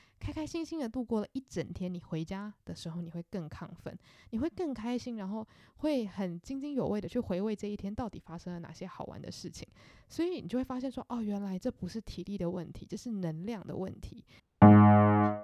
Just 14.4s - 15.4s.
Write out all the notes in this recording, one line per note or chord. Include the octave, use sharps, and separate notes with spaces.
G#2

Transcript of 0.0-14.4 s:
开开心心的度过了一整天，你回家的时候你会更亢奋，你会更开心，然后会很津津有味的去回味这一天到底发生了哪些好玩的事情。所以你就会发现说，哦，原来这不是体力的问题，这是能量的问题。